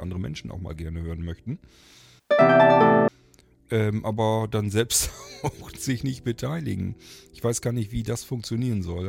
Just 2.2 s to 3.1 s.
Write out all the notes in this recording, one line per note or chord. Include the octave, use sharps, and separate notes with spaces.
D5
E2 C3 E3 E5
G5
A5
D5
A2 E3 A4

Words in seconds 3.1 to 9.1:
ähm, aber dann selbst auch sich nicht beteiligen. Ich weiß gar nicht, wie das funktionieren soll.